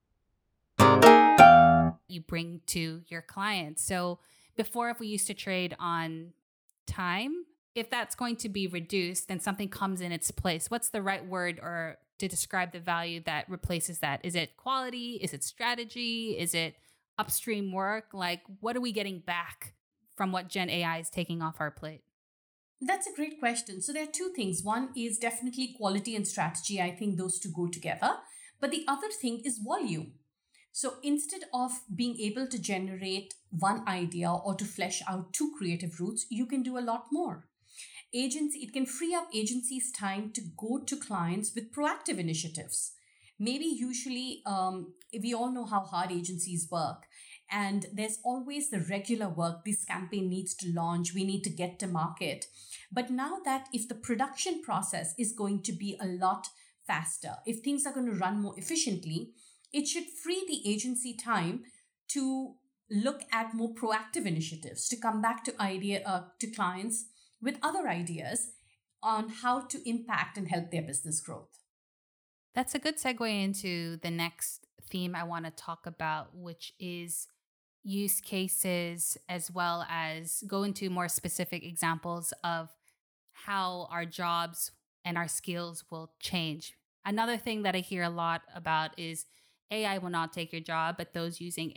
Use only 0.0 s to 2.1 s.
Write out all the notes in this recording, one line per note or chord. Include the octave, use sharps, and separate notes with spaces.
G#2 C3 G#3 A#4 D5
A#3 D#4 G#4 A#4 E5
E2 F5 G5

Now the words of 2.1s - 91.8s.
you bring to your clients. So before, if we used to trade on time, if that's going to be reduced, then something comes in its place. What's the right word or to describe the value that replaces that? Is it quality? Is it strategy? Is it upstream work? Like, what are we getting back from what Gen AI is taking off our plate? That's a great question. So, there are two things. One is definitely quality and strategy. I think those two go together. But the other thing is volume. So instead of being able to generate one idea or to flesh out two creative routes, you can do a lot more. Agency, it can free up agencies' time to go to clients with proactive initiatives. Maybe usually, um, we all know how hard agencies work, and there's always the regular work. This campaign needs to launch, we need to get to market. But now that if the production process is going to be a lot faster, if things are going to run more efficiently, it should free the agency time to look at more proactive initiatives, to come back to idea uh, to clients with other ideas on how to impact and help their business growth. That's a good segue into the next theme I want to talk about, which is use cases as well as go into more specific examples of how our jobs and our skills will change. Another thing that I hear a lot about is AI will not take your job, but those using